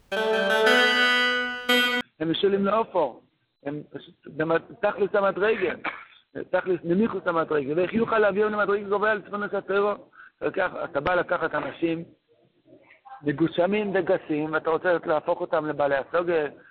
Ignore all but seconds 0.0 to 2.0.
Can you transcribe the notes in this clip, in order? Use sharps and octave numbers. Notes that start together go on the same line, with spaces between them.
G3
A3
G3
A3
B3
B3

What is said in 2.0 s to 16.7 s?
הם משולים לאופור, הם תכלס המדרגה, תכלס נמיכוס המדרגה, ואיך יוכל להביא למדרגה גבוהה לצפונות הטרור? אתה בא לקחת אנשים מגושמים וגסים, ואתה רוצה להפוך אותם לבעלי הסוגר,